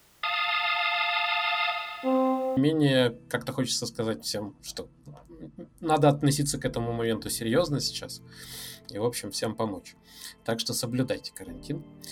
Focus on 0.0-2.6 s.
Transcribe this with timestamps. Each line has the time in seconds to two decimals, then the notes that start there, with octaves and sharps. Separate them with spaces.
0.23 F5 A5 D#6
2.04 C4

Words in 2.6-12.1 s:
менее, как-то хочется сказать всем, что надо относиться к этому моменту серьезно сейчас и, в общем, всем помочь. Так что соблюдайте карантин.